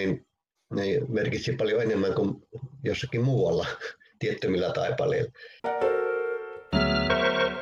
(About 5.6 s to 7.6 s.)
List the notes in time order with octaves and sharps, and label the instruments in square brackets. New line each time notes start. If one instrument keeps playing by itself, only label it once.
[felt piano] A#4 D5 F#5
[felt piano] F#4 A4 C5 [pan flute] A#4
[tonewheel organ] D2 F6 [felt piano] F#3 B3 G#4 [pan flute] E5
[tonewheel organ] A#4 C5 C#6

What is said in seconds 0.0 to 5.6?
niin, niin merkitsi paljon enemmän kuin jossakin muualla tiettymillä taipaleilla.